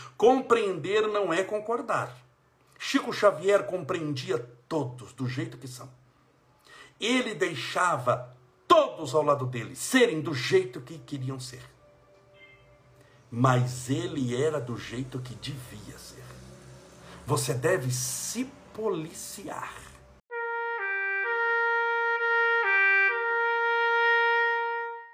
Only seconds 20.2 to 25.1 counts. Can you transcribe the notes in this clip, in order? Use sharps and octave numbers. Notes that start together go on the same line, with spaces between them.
A#4
G4
A#4
A#4
G4
A#4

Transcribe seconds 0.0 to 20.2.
Compreender não é concordar. Chico Xavier compreendia todos do jeito que são. Ele deixava todos ao lado dele serem do jeito que queriam ser mas ele era do jeito que devia ser. Você deve se policiar.